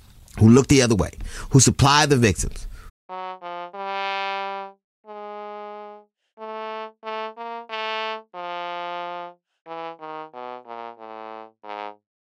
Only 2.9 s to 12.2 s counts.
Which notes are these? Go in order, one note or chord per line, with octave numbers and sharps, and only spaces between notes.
F#3
F3
G3
G#3
A3
A3
A#3
A3
F3
E3
D#3
B2
A#2
A2
G#2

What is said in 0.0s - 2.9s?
who look the other way, who supply the victims,